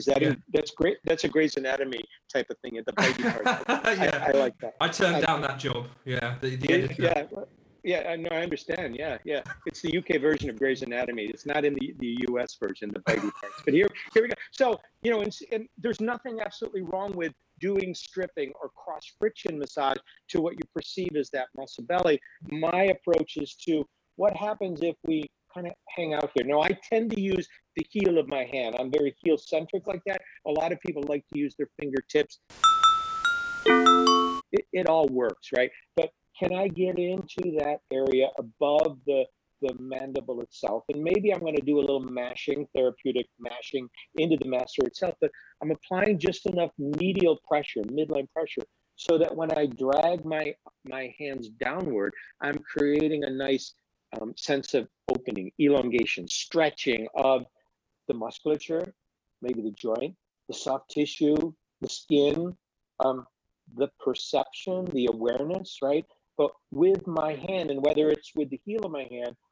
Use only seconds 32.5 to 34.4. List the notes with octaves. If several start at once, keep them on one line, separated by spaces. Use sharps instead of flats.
E6
E6
F6
C4 F4 A4
E6
C#6